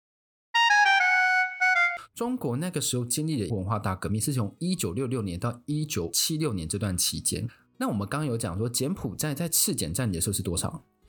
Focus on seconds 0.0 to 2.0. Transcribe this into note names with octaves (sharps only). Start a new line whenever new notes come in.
A#5
G#5
G5
F#5
F#5
F5